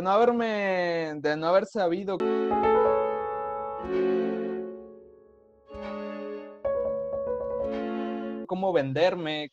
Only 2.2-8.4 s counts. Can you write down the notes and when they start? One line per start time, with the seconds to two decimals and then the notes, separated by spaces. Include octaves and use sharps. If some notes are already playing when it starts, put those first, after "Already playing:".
Already playing: A3 C#4 F#4 A4
2.51 G#4
2.63 A4
2.74 B4
2.85 C#5
3.81 F3 A3 C#4 F#4
5.70 G#3 D4 G#4 C#5
6.65 C#5
6.75 B4
6.85 C#5
7.13 C#5
7.27 B4
7.40 C#5
7.50 B4
7.59 A3 C#4 F4 C#5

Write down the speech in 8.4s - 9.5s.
cómo venderme,